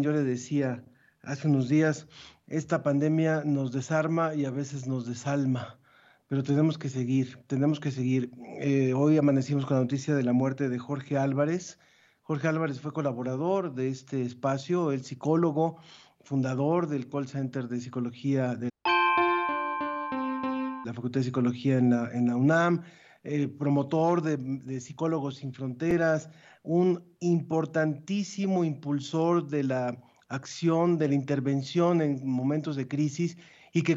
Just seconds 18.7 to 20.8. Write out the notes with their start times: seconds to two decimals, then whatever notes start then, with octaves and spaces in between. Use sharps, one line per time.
18.85 F4 A5 C6 G6 D7 G7
19.17 F4
19.49 D4
19.81 D4
20.12 C4
20.43 C4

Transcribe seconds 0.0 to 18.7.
yo le decía hace unos días, esta pandemia nos desarma y a veces nos desalma, pero tenemos que seguir, tenemos que seguir. Eh, hoy amanecimos con la noticia de la muerte de Jorge Álvarez. Jorge Álvarez fue colaborador de este espacio, el psicólogo, fundador del call center de psicología de